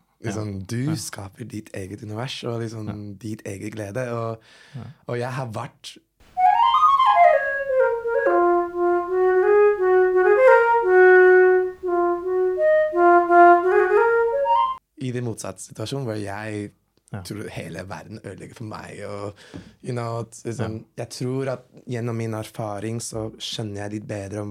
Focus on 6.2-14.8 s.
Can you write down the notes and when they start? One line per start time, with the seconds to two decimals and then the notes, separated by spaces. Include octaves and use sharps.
6.37 F#5
6.46 G#5
6.55 A#5
6.63 C6
6.74 D#6
6.87 C#6
6.98 C6
7.06 G#5
7.15 F5
7.24 D#5
7.33 C#5
7.69 C5
7.80 A#4
8.03 A#4
8.15 C#5
8.26 F4
8.73 F4
9.08 F#4
9.35 F#4
9.43 G#4
9.78 F#4
10.14 F#4
10.24 G#4
10.36 C5
10.48 A#4
10.83 F#4
11.83 F#4
11.88 F4
12.23 F#4
12.58 D#5
12.93 F4
13.27 F4
13.63 F#4
13.72 G#4
13.80 F#4
13.89 G#4
13.97 A#4
14.33 C#5
14.45 A#5
14.56 C6